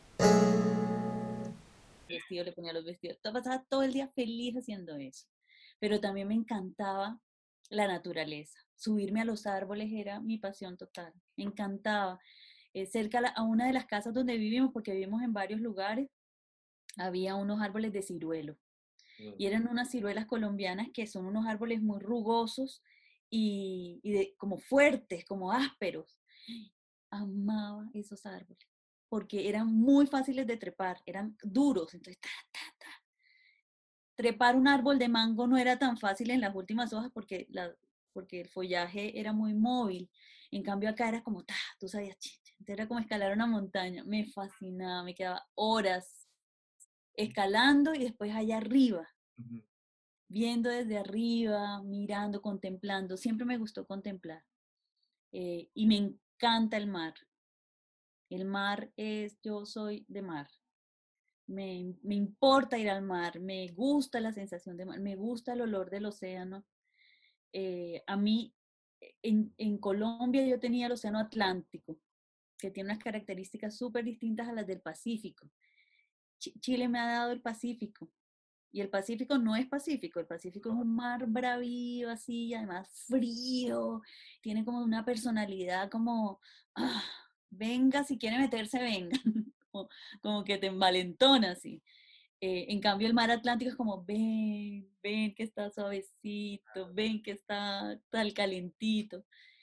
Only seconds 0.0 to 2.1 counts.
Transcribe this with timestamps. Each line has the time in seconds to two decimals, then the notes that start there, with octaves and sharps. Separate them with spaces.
0.20 B1 A2 G#3 E5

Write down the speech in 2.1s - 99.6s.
vestidos, le ponía los vestidos. Pasaba todo el día feliz haciendo eso. Pero también me encantaba la naturaleza. Subirme a los árboles era mi pasión total. Me encantaba. Eh, cerca a una de las casas donde vivimos, porque vivimos en varios lugares, había unos árboles de ciruelo. Y eran unas ciruelas colombianas que son unos árboles muy rugosos y, de, como fuertes, como ásperos. Amaba esos árboles porque eran muy fáciles de trepar, eran duros, entonces Trepar un árbol de mango no era tan fácil en las últimas hojas porque, la, porque el follaje era muy móvil. En cambio acá era como, ta, tú sabías, era como escalar una montaña. Me fascinaba, me quedaba horas escalando y después allá arriba, viendo desde arriba, mirando, contemplando. Siempre me gustó contemplar. Eh, y me encanta el mar. El mar es, yo soy de mar. Me, me, importa ir al mar, me gusta la sensación de mar, me gusta el olor del océano. Eh, a mí, en, en, Colombia yo tenía el océano Atlántico, que tiene unas características súper distintas a las del Pacífico. Chile me ha dado el Pacífico. Y el Pacífico no es Pacífico, el Pacífico es un mar bravío, así, además frío, tiene como una personalidad como, ah, venga, si quiere meterse, venga, como, que te envalentona así. Eh, en cambio, el mar Atlántico es como, ven, ven que está suavecito, ven que está tal calentito.